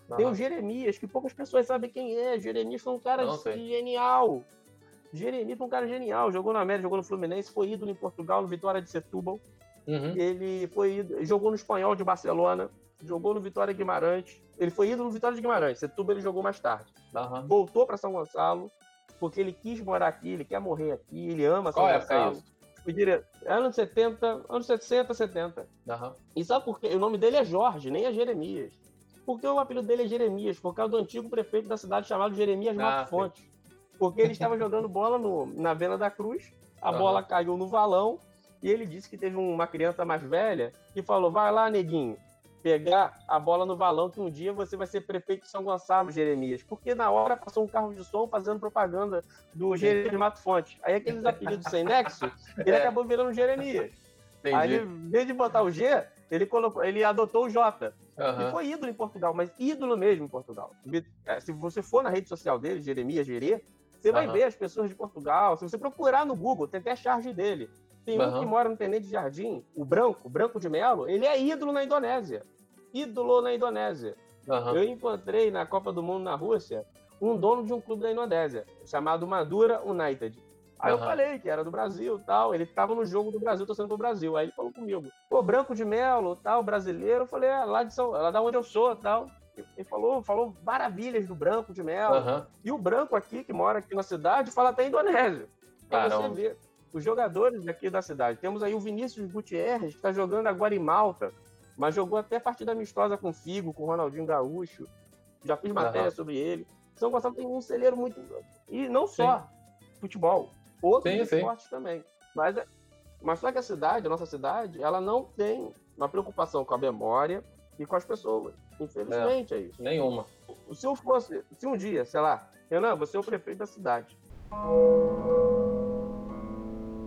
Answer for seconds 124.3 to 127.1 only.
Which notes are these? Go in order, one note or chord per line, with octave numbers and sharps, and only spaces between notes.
G#3
E3
A2
C3
G#2
A2
B2
G#2
A2